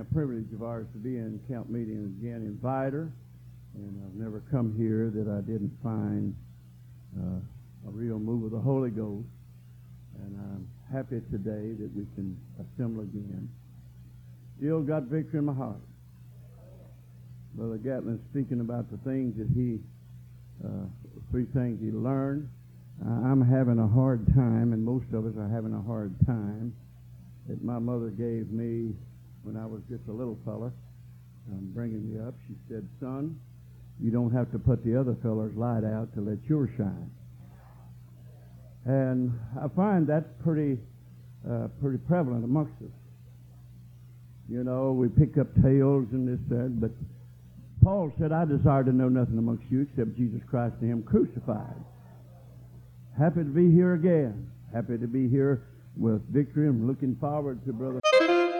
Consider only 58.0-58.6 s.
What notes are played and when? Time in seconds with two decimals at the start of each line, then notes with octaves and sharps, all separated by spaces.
58.05 D#5
58.13 C5
58.20 E4
58.28 F4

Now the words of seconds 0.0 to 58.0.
privilege of ours to be in camp meeting again in Vidor. And I've never come here that I didn't find uh, a real move of the Holy Ghost. And I'm happy today that we can assemble again. Still got victory in my heart. Brother Gatlin speaking about the things that he, uh, three things he learned. I'm having a hard time, and most of us are having a hard time, that my mother gave me when I was just a little fella, um, bringing me up. She said, son, you don't have to put the other feller's light out to let yours shine. And I find that's pretty, uh, pretty prevalent amongst us. You know, we pick up tales and this, that, but Paul said, I desire to know nothing amongst you except Jesus Christ and Him crucified. Happy to be here again. Happy to be here with victory. I'm looking forward to Brother